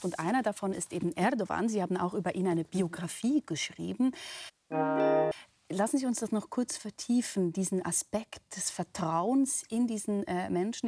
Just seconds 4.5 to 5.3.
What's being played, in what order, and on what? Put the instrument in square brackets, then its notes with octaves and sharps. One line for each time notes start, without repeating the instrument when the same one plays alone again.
[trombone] D#3 [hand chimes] C#4
[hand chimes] F4 G#4 D#5